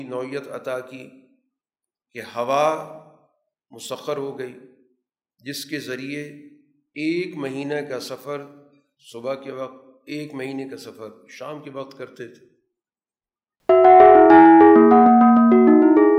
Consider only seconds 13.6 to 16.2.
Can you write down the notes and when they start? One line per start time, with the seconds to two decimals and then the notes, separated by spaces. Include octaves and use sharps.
13.69 F#4 E5
13.84 F#4 F#5
14.00 G#4 E5
14.15 E4
14.30 E4 G#5
14.45 E4
14.60 G#4
14.76 A#3
14.91 A#3 F#5
15.06 A#3
15.21 A#3
15.36 A#3
15.52 F#4
15.67 D#4
15.82 E4
15.97 G#4